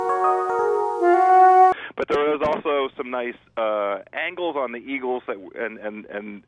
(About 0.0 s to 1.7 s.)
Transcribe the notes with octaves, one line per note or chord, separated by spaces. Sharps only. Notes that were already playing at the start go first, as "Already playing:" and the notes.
Already playing: F#4 A#4
C#5
D#5
A#4
G#4
F4
F#4
F#5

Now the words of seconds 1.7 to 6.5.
But there was also some nice uh, angles on the Eagles that and, and and